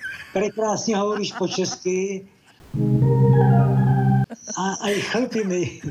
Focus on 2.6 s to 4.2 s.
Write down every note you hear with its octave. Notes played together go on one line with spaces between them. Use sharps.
C3 D#3 G#3
C3 G3 A#4
C3 G3 G#5
G5
F5
C3 G3 D#5
G#5
C3 G3 G5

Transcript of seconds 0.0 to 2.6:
prekrásně hovoríš po česky